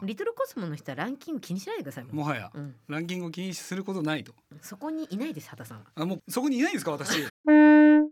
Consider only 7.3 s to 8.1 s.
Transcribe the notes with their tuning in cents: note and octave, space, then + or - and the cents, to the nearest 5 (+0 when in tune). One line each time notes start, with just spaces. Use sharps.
D4 +45